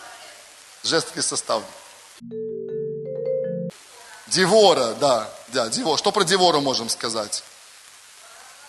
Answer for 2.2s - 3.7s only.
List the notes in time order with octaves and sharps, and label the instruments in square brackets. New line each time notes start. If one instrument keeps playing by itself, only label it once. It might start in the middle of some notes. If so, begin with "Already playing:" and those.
Already playing: [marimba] C3 F3 A#3
A4
G4
D3 F3 A3 A4
C5
A#4
C5
D3 F3 A3